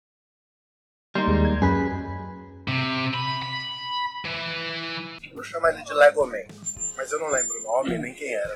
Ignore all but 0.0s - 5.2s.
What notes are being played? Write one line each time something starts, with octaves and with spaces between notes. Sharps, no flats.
G3 A#3 D#4 C6
D#2 G#3
G#6
F#2 G#4 B4
C3
B5
B5
E3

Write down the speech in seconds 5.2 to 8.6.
Vou chamar ele de Legoman. Mas eu não lembro o nome nem quem era.